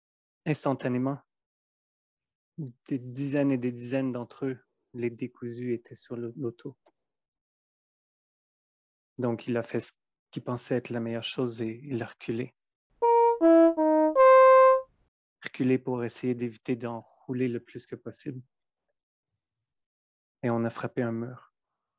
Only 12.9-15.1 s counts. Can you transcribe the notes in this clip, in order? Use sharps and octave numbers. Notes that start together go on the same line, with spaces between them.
A#4
E4
D#4
C5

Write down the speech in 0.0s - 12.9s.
instantanément, des dizaines et des dizaines d'entre eux, les décousus, étaient sur l'auto. Donc, il a fait qui pensait être la meilleure chose et il a reculé.